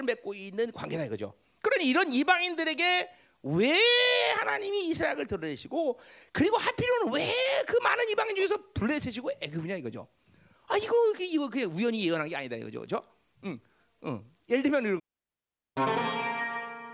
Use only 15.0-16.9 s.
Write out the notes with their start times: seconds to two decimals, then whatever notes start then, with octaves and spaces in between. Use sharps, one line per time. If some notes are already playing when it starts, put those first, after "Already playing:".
15.77 C3
15.87 A3
15.97 A#3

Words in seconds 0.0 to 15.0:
맺고 있는 관계다 이거죠. 그러니 이런 이방인들에게 왜 하나님이 이스라엘을 드러내시고 그리고 하필이면 왜그 많은 이방인 중에서 블레셋이고 애굽이냐 이거죠. 아 이거 이거 그냥 우연히 예언한 게 아니다 이거죠, 그렇죠? 응, 응. 예를 들면 이런